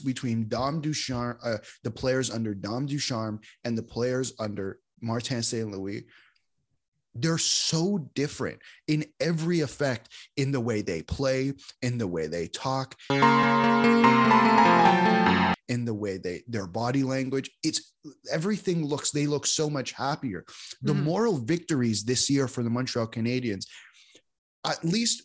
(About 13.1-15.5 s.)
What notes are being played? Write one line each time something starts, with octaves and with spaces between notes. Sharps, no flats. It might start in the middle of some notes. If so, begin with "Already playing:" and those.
Already playing: C#3
A#3 A#5 C6
A#3
A#3
A#3
C3 A#5 C6
A3
A5 B5
A3
G#5 A#5
F3
G#5
F#3 G5 A5
A3
F#2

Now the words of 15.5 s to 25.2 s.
in the way they their body language. It's everything looks they look so much happier. The mm-hmm. moral victories this year for the Montreal Canadiens at least